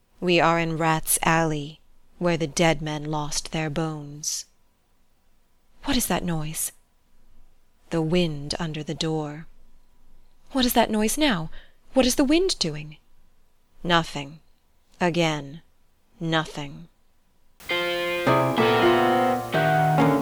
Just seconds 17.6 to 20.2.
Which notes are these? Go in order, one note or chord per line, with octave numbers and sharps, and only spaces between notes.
F4 C5
C3 E4 G#4 D5
A#2 B3 C4 A4 A#4 C5 E5
F4 F#5
D#3 D4 G4 E5 F#5
D3 A#3 C#4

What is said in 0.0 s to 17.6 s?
we are in Rat's Alley, where the dead men lost their bones. What is that noise? The wind under the door. What is that noise now? What is the wind doing? Nothing. Again, nothing.